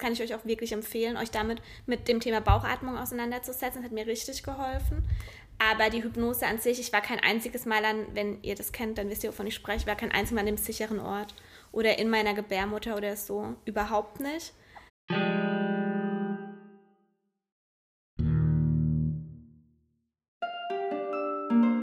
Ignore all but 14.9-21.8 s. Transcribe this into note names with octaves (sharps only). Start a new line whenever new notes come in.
F3 G3 G#3
D#2 A#2
F5
G4
D4
E6
A#3
C5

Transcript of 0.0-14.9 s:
kann ich euch auch wirklich empfehlen, euch damit mit dem Thema Bauchatmung auseinanderzusetzen. Das hat mir richtig geholfen. Aber die Hypnose an sich, ich war kein einziges Mal an, wenn ihr das kennt, dann wisst ihr, wovon ich spreche, ich war kein einziges Mal an dem sicheren Ort. Oder in meiner Gebärmutter oder so. Überhaupt nicht.